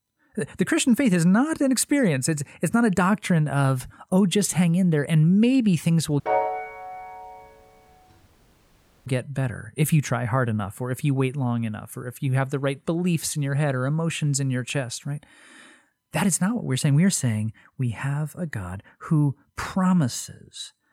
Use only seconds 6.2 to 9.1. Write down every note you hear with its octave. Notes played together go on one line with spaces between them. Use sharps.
A4 C#5 D#5 F#5 A#5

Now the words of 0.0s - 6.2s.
The Christian faith is not an experience. It's, it's not a doctrine of, oh, just hang in there and maybe things will